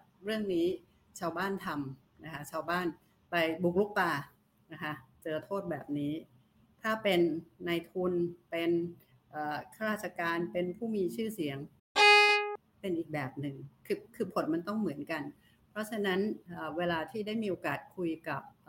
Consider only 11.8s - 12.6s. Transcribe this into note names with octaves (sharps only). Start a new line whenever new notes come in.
G#4